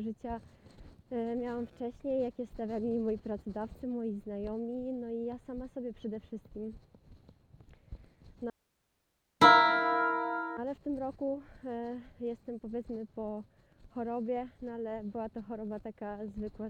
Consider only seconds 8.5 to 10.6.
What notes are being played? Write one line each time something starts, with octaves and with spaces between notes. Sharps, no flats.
E4 A#4 F5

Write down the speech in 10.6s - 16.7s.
ale w tym roku e, jestem powiedzmy po chorobie, no ale była to choroba taka zwykła,